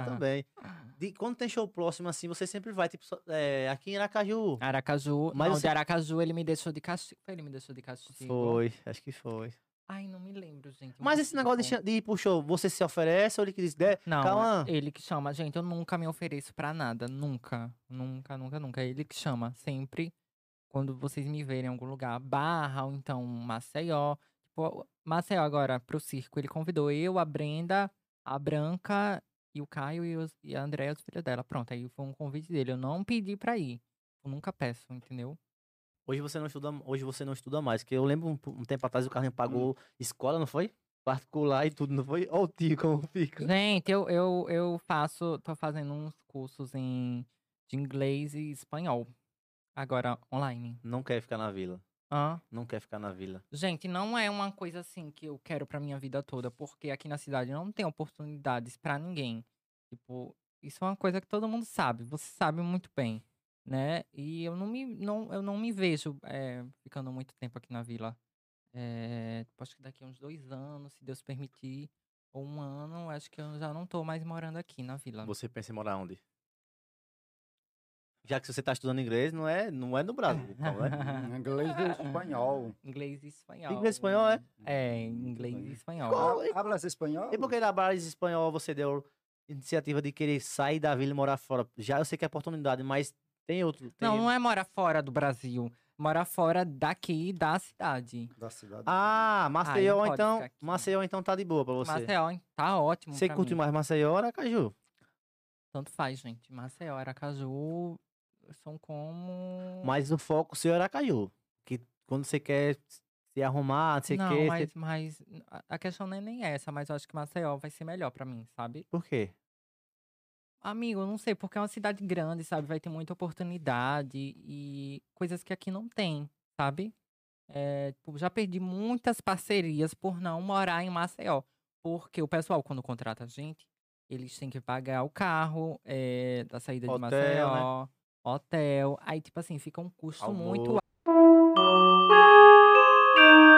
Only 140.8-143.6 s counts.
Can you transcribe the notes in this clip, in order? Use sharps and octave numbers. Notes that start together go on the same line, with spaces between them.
E4
F#3 D6 G7
G#4 C#6 D#6 G#6
C5 E7
D#4 G6 D7 F7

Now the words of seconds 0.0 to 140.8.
também. De, quando tem show próximo, assim, você sempre vai, tipo, é, aqui em Aracaju. Aracaju. Mas não, você- de Aracaju ele me deixou de castigo. Ele me deixou de castigo. Foi, acho que foi. Ai, não me lembro, gente. Mas esse negócio de, de ir pro show, você se oferece ou ele que diz, "Dé, Não, Cauã, ele que chama. Gente, eu nunca me ofereço pra nada. Nunca. Nunca, nunca, nunca. Ele que chama. Sempre. Quando vocês me verem em algum lugar. Barra ou então Maceió. Tipo, Maceió agora, pro circo. Ele convidou eu, a Brenda, a Branca e o Caio e, os, e a Andréia, os filhos dela. Pronto, aí foi um convite dele. Eu não pedi pra ir. Eu nunca peço, entendeu? Hoje você não estuda, hoje você não estuda mais, porque eu lembro um, um tempo atrás o Carlinhos pagou escola, não foi? Particular e tudo, não foi? Ó o tio como fica. Gente, eu, eu, eu faço, tô fazendo uns cursos em, de inglês e espanhol. Agora, online. Não quer ficar na vila. Hã? Não quer ficar na vila. Gente, não é uma coisa assim que eu quero pra minha vida toda, porque aqui na cidade não tem oportunidades pra ninguém. Tipo, isso é uma coisa que todo mundo sabe, você sabe muito bem, né? E eu não me, não, eu não me vejo é, ficando muito tempo aqui na vila. É, acho que daqui a uns dois anos, se Deus permitir, ou um ano, acho que eu já não tô mais morando aqui na vila. Você pensa em morar onde? Já que você tá estudando inglês, não é, não é no Brasil, então, né? Inglês e espanhol. Inglês e espanhol. Inglês e espanhol, é? É, inglês e espanhol. Qual- Ha- Hablas espanhol? E por que na base espanhol você deu iniciativa de querer sair da vila e morar fora? Já eu sei que é oportunidade, mas tem outro. Tem... Não, não é morar fora do Brasil. Morar fora daqui, da cidade. Da cidade. Ah, Maceió pode então. Maceió então tá de boa pra você. Maceió, hein? tá ótimo Você curte mim. mais Maceió ou Aracaju? Tanto faz, gente. Maceió, Aracaju são como... Mas o foco seu é Aracaju. Que quando você quer se arrumar, você não, quer. mas, você- mas a- a questão não é nem essa, mas eu acho que Maceió vai ser melhor pra mim, sabe? Por quê? Amigo, eu não sei, porque é uma cidade grande, sabe? Vai ter muita oportunidade e coisas que aqui não tem, sabe? É, tipo, já perdi muitas parcerias por não morar em Maceió. Porque o pessoal, quando contrata a gente, eles têm que pagar o carro é, da saída de Hotel, Maceió, hotel. Aí, tipo assim, fica um custo muito Almoço.